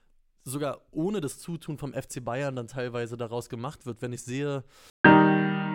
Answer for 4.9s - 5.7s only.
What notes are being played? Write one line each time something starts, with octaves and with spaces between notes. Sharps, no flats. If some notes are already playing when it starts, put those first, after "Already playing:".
D#3 G3 D#4 G6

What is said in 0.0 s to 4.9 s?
sogar ohne das Zutun vom FC Bayern dann teilweise daraus gemacht wird, wenn ich sehe,